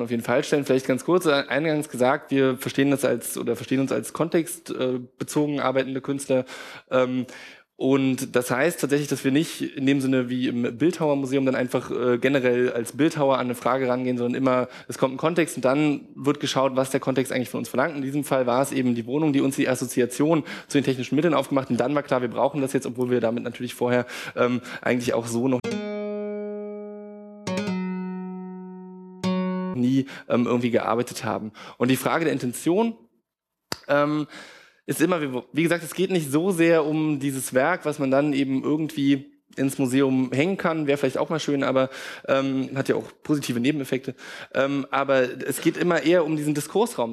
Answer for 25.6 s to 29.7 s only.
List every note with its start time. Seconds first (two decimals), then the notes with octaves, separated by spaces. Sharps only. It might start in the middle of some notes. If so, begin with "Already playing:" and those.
25.64 A#3
25.71 G#3
27.47 F#3
27.57 G#3
27.67 F#3
29.23 F#3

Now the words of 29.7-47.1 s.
nie ähm, irgendwie gearbeitet haben. Und die Frage der Intention ähm, ist immer, wie, wie gesagt, es geht nicht so sehr um dieses Werk, was man dann eben irgendwie ins Museum hängen kann, wäre vielleicht auch mal schön, aber ähm, hat ja auch positive Nebeneffekte. Ähm, aber es geht immer eher um diesen Diskursraum,